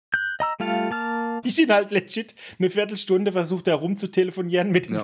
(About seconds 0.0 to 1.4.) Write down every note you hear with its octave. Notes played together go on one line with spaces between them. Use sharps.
F#6 G6
D#5 A#5 E6
G3 A3 F4 A4 F5
A#3 A5 F6